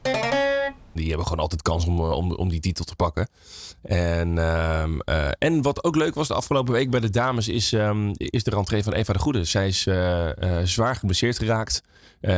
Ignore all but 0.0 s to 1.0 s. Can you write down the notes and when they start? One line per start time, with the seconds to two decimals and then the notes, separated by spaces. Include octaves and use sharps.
0.05 C4
0.14 A3
0.23 A#3
0.32 C#4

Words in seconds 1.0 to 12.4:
Die hebben gewoon altijd kans om, om, om die titel te pakken. En, um, en wat ook leuk was de afgelopen week bij de dames is, um, is de rentree van Eva de Goede. Zij is zwaar geblesseerd geraakt.